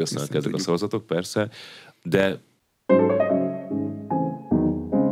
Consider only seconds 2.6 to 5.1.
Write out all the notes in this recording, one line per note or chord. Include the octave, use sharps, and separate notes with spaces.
G#2 F#3 C#4 C5
A4
C#5
D#5
C#3 F#3 C#4 E5
G#2 D#3 G#3 C#4
C#3 E3 A3 C4 G#5
E2 D#3 F#3
C#3 G#3 C4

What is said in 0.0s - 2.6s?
osztanak ezek a szavazatok, persze, de